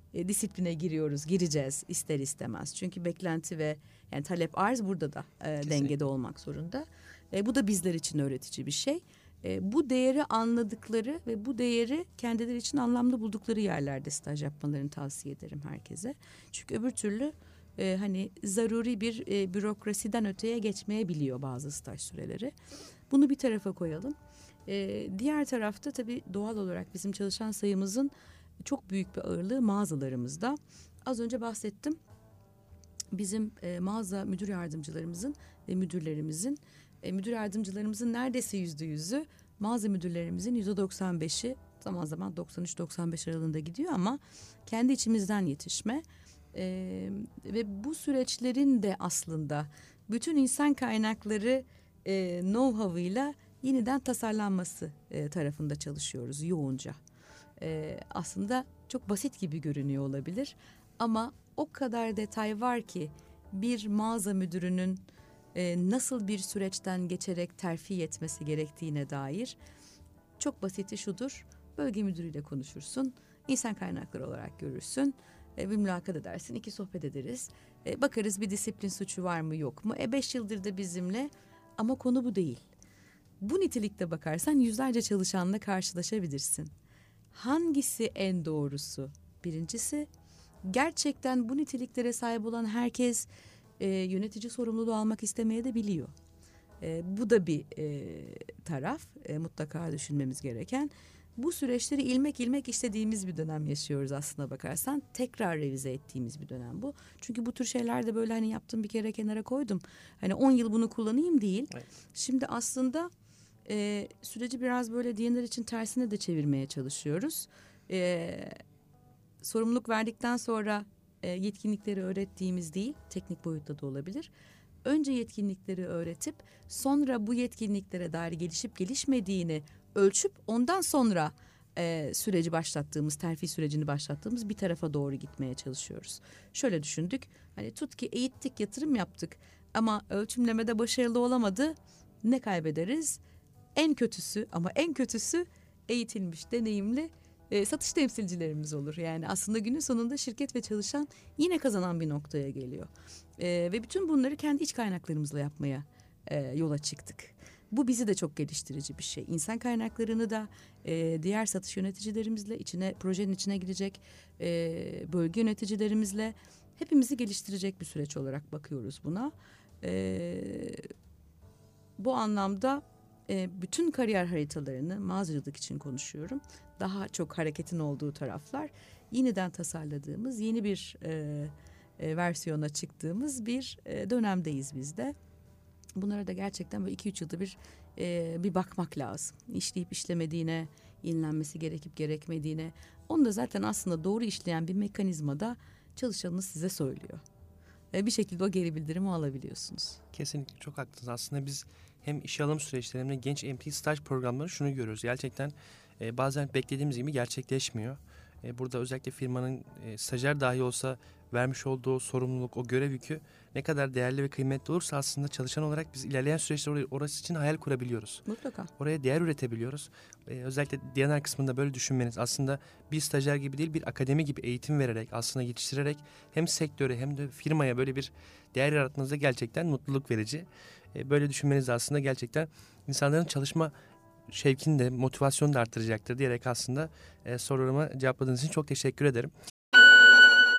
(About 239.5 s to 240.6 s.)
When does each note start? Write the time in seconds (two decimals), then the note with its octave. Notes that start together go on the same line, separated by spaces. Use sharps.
239.74 F#6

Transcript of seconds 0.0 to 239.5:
e, disipline giriyoruz, gireceğiz ister istemez. Çünkü beklenti ve yani talep arz burada da e, dengede olmak zorunda. E, bu da bizler için öğretici bir şey e, bu değeri anladıkları ve bu değeri kendileri için anlamlı buldukları yerlerde staj yapmalarını tavsiye ederim herkese. Çünkü öbür türlü e, hani zaruri bir e, bürokrasiden öteye geçmeyebiliyor bazı staj süreleri. Bunu bir tarafa koyalım. E, diğer tarafta tabii doğal olarak bizim çalışan sayımızın çok büyük bir ağırlığı mağazalarımızda. Az önce bahsettim. Bizim e, mağaza müdür yardımcılarımızın ve müdürlerimizin e, müdür yardımcılarımızın neredeyse yüzde yüzü mağaza müdürlerimizin yüzde 95'i zaman zaman 93-95 aralığında gidiyor ama kendi içimizden yetişme. E, ve bu süreçlerin de aslında bütün insan kaynakları e, know-how'ıyla yeniden tasarlanması e, tarafında çalışıyoruz yoğunca. E, aslında çok basit gibi görünüyor olabilir ama o kadar detay var ki bir mağaza müdürünün e, nasıl bir süreçten geçerek terfi etmesi gerektiğine dair Çok basiti şudur. Bölge müdürüyle konuşursun. İnsan kaynakları olarak görürsün. E, bir mülakat edersin. iki sohbet ederiz. E, bakarız bir disiplin suçu var mı yok mu? E beş yıldır da bizimle ama konu bu değil. Bu nitelikte bakarsan yüzlerce çalışanla karşılaşabilirsin. Hangisi en doğrusu? Birincisi gerçekten bu niteliklere sahip olan herkes e, yönetici sorumluluğu almak istemeye de biliyor. E, bu da bir e, taraf e, mutlaka düşünmemiz gereken. Bu süreçleri ilmek ilmek işlediğimiz bir dönem yaşıyoruz aslında bakarsan. Tekrar revize ettiğimiz bir dönem bu. Çünkü bu tür şeyler de böyle hani yaptım bir kere kenara koydum. Hani 10 yıl bunu kullanayım değil. Evet. Şimdi aslında e, süreci biraz böyle diyenler için tersine de çevirmeye çalışıyoruz. E, sorumluluk verdikten sonra e, yetkinlikleri öğrettiğimiz değil, teknik boyutta da olabilir. Önce yetkinlikleri öğretip sonra bu yetkinliklere dair gelişip gelişmediğini ölçüp ondan sonra e, süreci başlattığımız, terfi sürecini başlattığımız bir tarafa doğru gitmeye çalışıyoruz. Şöyle düşündük, hani tut ki eğittik, yatırım yaptık ama ölçümlemede başarılı olamadı, ne kaybederiz? En kötüsü ama en kötüsü eğitilmiş, deneyimli e, satış temsilcilerimiz olur. Yani aslında günün sonunda şirket ve çalışan yine kazanan bir noktaya geliyor. E, ve bütün bunları kendi iç kaynaklarımızla yapmaya e, yola çıktık. Bu bizi de çok geliştirici bir şey. İnsan kaynaklarını da e, diğer satış yöneticilerimizle içine projenin içine girecek e, bölge yöneticilerimizle hepimizi geliştirecek bir süreç olarak bakıyoruz buna. E, bu anlamda e, bütün kariyer haritalarını mağazacılık için konuşuyorum. Daha çok hareketin olduğu taraflar yeniden tasarladığımız yeni bir e, e, versiyona çıktığımız bir e, dönemdeyiz biz de. Bunlara da gerçekten böyle iki üç yılda bir e, bir bakmak lazım. İşleyip işlemediğine, yenilenmesi gerekip gerekmediğine. Onu da zaten aslında doğru işleyen bir mekanizmada çalışanınız size söylüyor. E, bir şekilde o geri bildirimi alabiliyorsunuz. Kesinlikle çok haklısınız. Aslında biz hem iş alım süreçleri hem de genç MP staj programları şunu görüyoruz. Gerçekten e, bazen beklediğimiz gibi gerçekleşmiyor. E, burada özellikle firmanın e, stajyer dahi olsa vermiş olduğu sorumluluk, o görev yükü ne kadar değerli ve kıymetli olursa aslında çalışan olarak biz ilerleyen süreçte orası için hayal kurabiliyoruz. Mutlaka. Oraya değer üretebiliyoruz. Ee, özellikle DNR kısmında böyle düşünmeniz aslında bir stajyer gibi değil bir akademi gibi eğitim vererek aslında yetiştirerek hem sektöre hem de firmaya böyle bir değer yaratmanız da gerçekten mutluluk verici. Ee, böyle düşünmeniz aslında gerçekten insanların çalışma şevkini de motivasyonu da arttıracaktır diyerek aslında e, sorularıma cevapladığınız için çok teşekkür ederim.